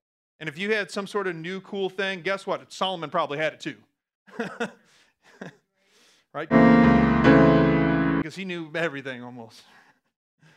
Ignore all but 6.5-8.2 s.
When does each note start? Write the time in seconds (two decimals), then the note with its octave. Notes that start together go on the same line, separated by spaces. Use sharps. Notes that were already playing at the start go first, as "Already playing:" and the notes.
Already playing: C#2 C#3 E3 A3 A#3 C4
6.83 C#2
7.24 C#3 E3 A3 C4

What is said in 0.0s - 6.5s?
and if you had some sort of new cool thing, guess what? Solomon probably had it too. right?